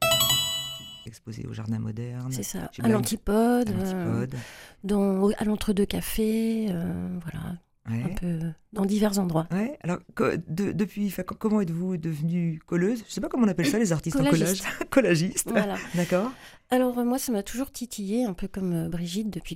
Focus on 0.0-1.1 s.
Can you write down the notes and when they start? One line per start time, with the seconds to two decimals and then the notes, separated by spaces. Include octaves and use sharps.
0.02 E5
0.11 B5
0.20 C#6
0.30 B5